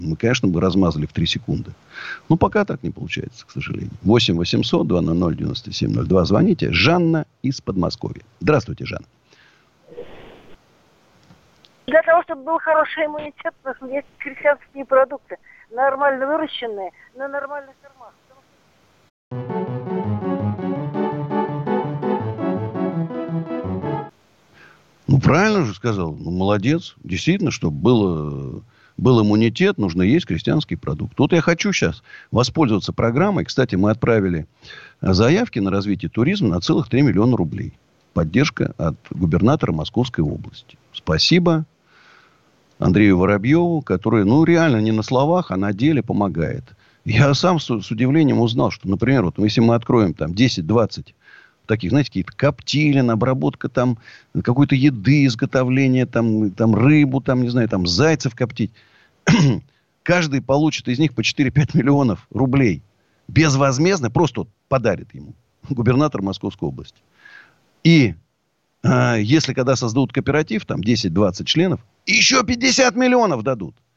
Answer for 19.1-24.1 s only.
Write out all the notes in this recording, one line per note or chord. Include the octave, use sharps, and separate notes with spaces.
B2
F#3 A3
B2
F#3 A3
G#2
F#3 C#4
G#2
F#3 C#4
D3
G#3 D4 F#4 A4
D3
G#3 D4 F#4 A4
D3
G#3 B3 F#4 A4
D3
G#3 B3 F#4 A4
A2
F#3 C#4 E4
A2
F#3 C#4 E4
E3
B3 E4
E3
B3 E4
F#2
D3 A3 E4 G#4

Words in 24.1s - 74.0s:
Ну, правильно же сказал. Ну, молодец. Действительно, чтобы было, был иммунитет, нужно есть крестьянский продукт. Вот я хочу сейчас воспользоваться программой. Кстати, мы отправили заявки на развитие туризма на целых 3 миллиона рублей. Поддержка от губернатора Московской области. Спасибо Андрею Воробьеву, который, ну, реально не на словах, а на деле помогает. Я сам с, с удивлением узнал, что, например, вот если мы откроем там 10-20 таких, знаете, какие-то коптилин, обработка там какой-то еды, изготовление там, там рыбу, там, не знаю, там зайцев коптить. Каждый получит из них по 4-5 миллионов рублей. Безвозмездно, просто подарит ему губернатор Московской области. И э, если когда создадут кооператив, там 10-20 членов, еще 50 миллионов дадут.